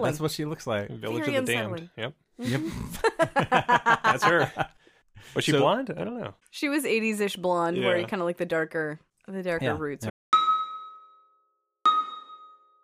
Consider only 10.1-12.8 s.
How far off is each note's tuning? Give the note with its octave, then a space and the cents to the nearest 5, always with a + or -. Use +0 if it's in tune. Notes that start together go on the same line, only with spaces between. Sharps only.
D#6 +45
D#6 +15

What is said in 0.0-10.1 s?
that's what she looks like. Village Very of the Damned. unsettling. Yep, Yep. that's her. Was she So- blonde? I don't know. she was 80s-ish blonde, where Yeah. kind of like the darker, the darker Yeah, roots yeah.